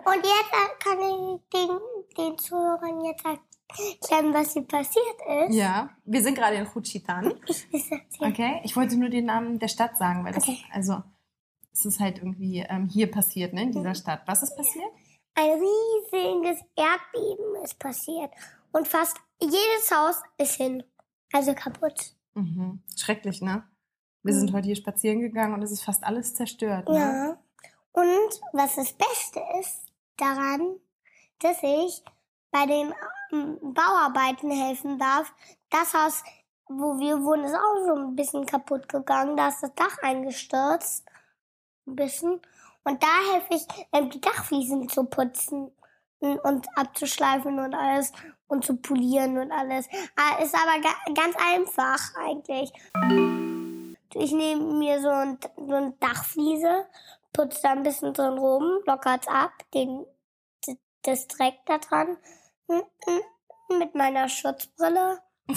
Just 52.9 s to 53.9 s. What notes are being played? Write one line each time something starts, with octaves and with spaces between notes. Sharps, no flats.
F#3
B3
G4
E4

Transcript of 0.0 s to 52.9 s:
Und jetzt äh, kann ich den, den Zuhörern jetzt erklären, was hier passiert ist. Ja, wir sind gerade in Juchitan. Ich. Okay, ich wollte nur den Namen der Stadt sagen, weil das, Okay. also, es ist halt irgendwie ähm, hier passiert, ne, in dieser Stadt. Was ist passiert? Ein riesiges Erdbeben ist passiert. Und fast jedes Haus ist hin. Also kaputt. Mhm. Schrecklich, ne? Wir sind heute hier spazieren gegangen und es ist fast alles zerstört. Ne? Ja. Und was das Beste ist daran, dass ich bei den ähm, Bauarbeiten helfen darf. Das Haus, wo wir wohnen, ist auch so ein bisschen kaputt gegangen. Da ist das Dach eingestürzt. Ein bisschen. Und da helfe ich, ähm, die Dachfliesen zu putzen und- abzuschleifen und alles und zu polieren und alles. Ah, Ist aber ga ganz einfach eigentlich.